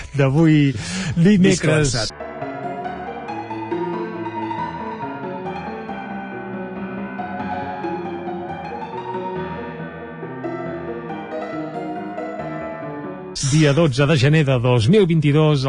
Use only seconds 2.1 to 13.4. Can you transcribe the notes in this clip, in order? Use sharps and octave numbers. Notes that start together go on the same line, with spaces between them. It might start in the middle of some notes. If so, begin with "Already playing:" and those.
Already playing: D2
A#3 E5
C#3 E5
F#3 F5
D2 F#5
A#3 G5
A2 G#5
A2 A5
F3 A#5
A3 B5
A2
A#5
A2
A5
A#5
E2 B5
A3
B5
A#5
C#3
F#3 A5
E2 G5
G#5
A3
C2 G5
C2
B2
F#3
C2
C2
F#2 F#5
F#2
F#5
C#3
F3 G#5
F#2 G5
F#2 F#5
E2 G5
G#5
A#3
A5
B2
A#5
F#3 A#5
E2
A#3
E2
A#3
C3
F3 E5
E2
A#3
G#2 G5
B3 D#5
E5
D#3
F#3 F5
G#2 F5
B3 E5
D#2 E5
D#2
D3
F#3